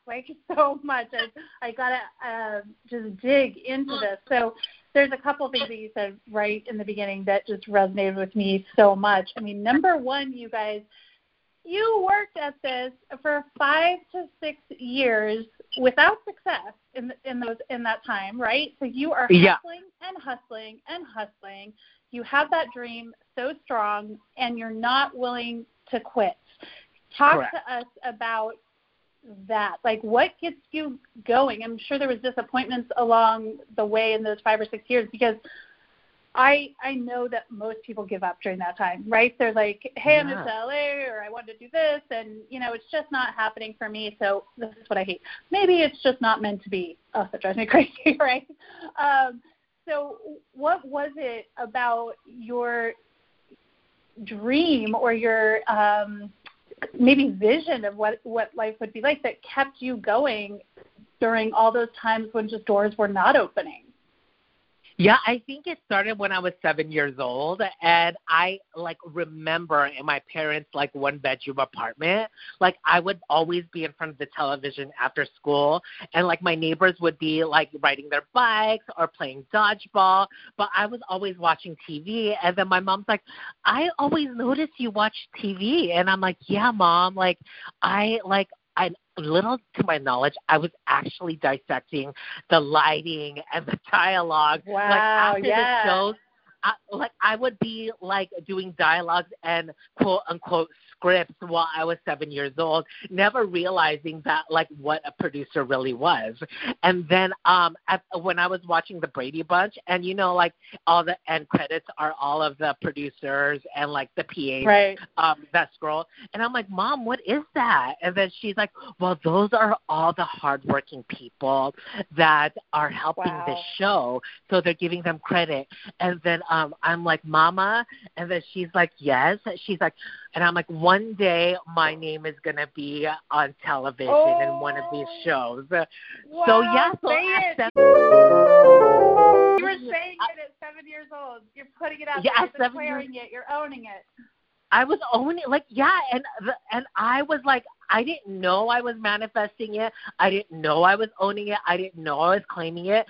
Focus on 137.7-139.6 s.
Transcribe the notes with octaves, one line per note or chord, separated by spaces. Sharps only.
D2 C#5
D2 D5
C#3 D#5
F3 D#5
F3 D5
D2 C5
C#3 A4
F2 G4
E3 G#4
G4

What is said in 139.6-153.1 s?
You were years- saying it at seven years old. You're putting it out Yeah, there. You're declaring it. You're owning it. I was owning it. like yeah, and the, and I was like I didn't know I was manifesting it. I didn't know I was owning it. I didn't know I was claiming it.